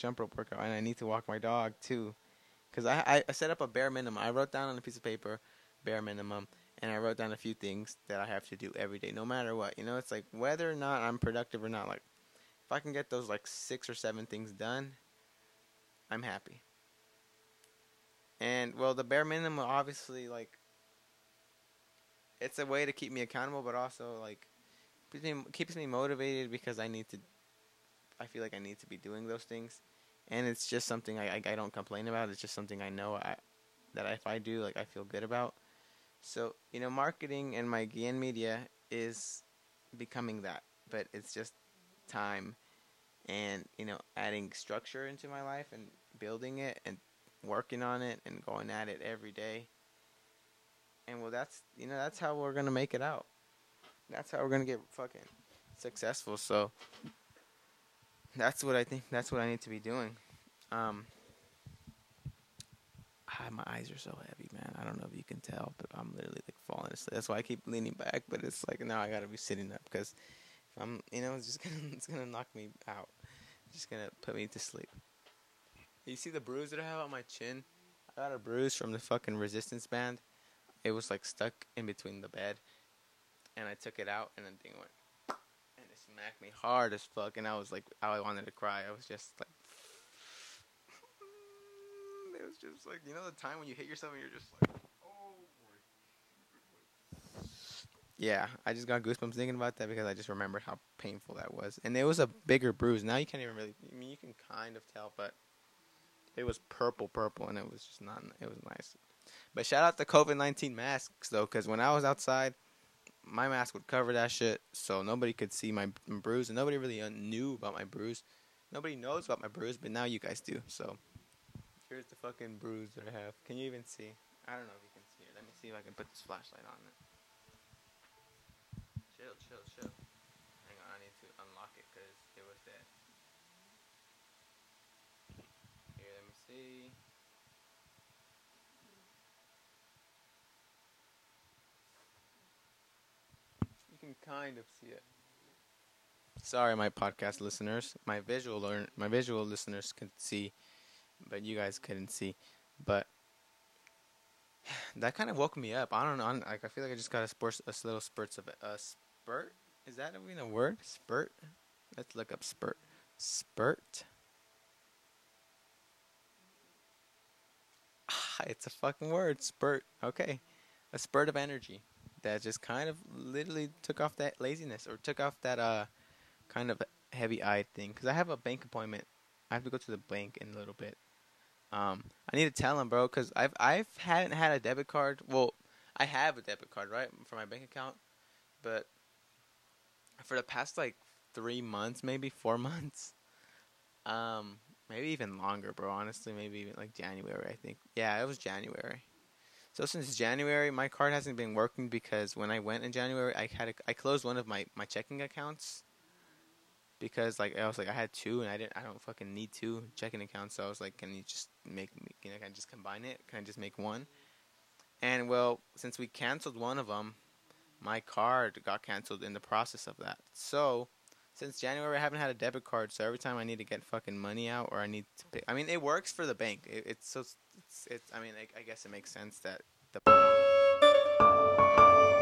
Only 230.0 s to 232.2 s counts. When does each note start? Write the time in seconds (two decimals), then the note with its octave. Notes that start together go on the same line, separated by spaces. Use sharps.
230.07 C#5 E6
230.82 D5
230.94 C#5
231.06 D5
231.20 D6
231.58 C#6
231.78 D6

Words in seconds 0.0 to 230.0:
jump rope workout, and I need to walk my dog too, because I I set up a bare minimum. I wrote down on a piece of paper, bare minimum, and I wrote down a few things that I have to do every day, no matter what. You know, it's like whether or not I'm productive or not. Like if I can get those like six or seven things done, I'm happy. And well, the bare minimum obviously like it's a way to keep me accountable, but also like keeps me, keeps me motivated because I need to. I feel like I need to be doing those things, and it's just something I, I, I don't complain about. It's just something I know I that if I do, like I feel good about. So you know, marketing and my Guillen Media is becoming that, but it's just time, and you know, adding structure into my life and building it and working on it and going at it every day. And well, that's you know that's how we're gonna make it out. That's how we're gonna get fucking successful. So that's what I think. That's what I need to be doing. Um, ah, my eyes are so heavy, man. I don't know if you can tell, but I'm literally like falling asleep. That's why I keep leaning back. But it's like now I gotta be sitting up because I'm, you know, it's just gonna it's gonna knock me out. It's just gonna put me to sleep. You see the bruise that I have on my chin? I got a bruise from the fucking resistance band. It was like stuck in between the bed, and I took it out, and the thing went and it smacked me hard as fuck, and I was like, I wanted to cry. I was just like, it was just like you know the time when you hit yourself and you're just like, oh. Yeah, I just got goosebumps thinking about that because I just remembered how painful that was, and it was a bigger bruise. Now you can't even really. I mean, you can kind of tell, but it was purple, purple, and it was just not. It was nice. But shout out the COVID nineteen masks though, because when I was outside, my mask would cover that shit, so nobody could see my bruise, and nobody really knew about my bruise. Nobody knows about my bruise, but now you guys do. So here's the fucking bruise that I have. Can you even see? I don't know if you can see it. Let me see if I can put this flashlight on it. Chill, chill, chill. Hang on, I need to unlock it because it was dead. See. You can kind of see it. Sorry, my podcast listeners. My visual learn, my visual listeners could see, but you guys couldn't see. But that kind of woke me up. I don't know. I'm, like I feel like I just got a, spurt, a little spurts of. A spurt? Is that even a word? Spurt? Let's look up spurt. Spurt. it's a fucking word, spurt. Okay, a spurt of energy that just kind of literally took off that laziness or took off that uh kind of heavy eyed thing. Because I have a bank appointment I have to go to the bank in a little bit. Um, I need to tell him, bro, because I've I've hadn't had a debit card. Well, I have a debit card, right, for my bank account, but for the past like three months, maybe four months, um, maybe even longer, bro. Honestly, maybe even like January. I think. Yeah, it was January. So since January, my card hasn't been working because when I went in January, I had a, I closed one of my my checking accounts because like I was like I had two and I didn't I don't fucking need two checking accounts. So I was like, can you just make me? you know can I just combine it? Can I just make one? And well, since we canceled one of them, my card got canceled in the process of that. So since January, I haven't had a debit card. So every time I need to get fucking money out or I need to pay, I mean, it works for the bank. It, it's so it's, it's I mean, I, I guess it makes sense that the